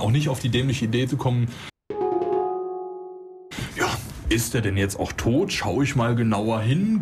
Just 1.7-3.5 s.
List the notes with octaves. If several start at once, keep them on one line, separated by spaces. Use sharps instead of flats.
G#4
F#4
F4
G#4
F#4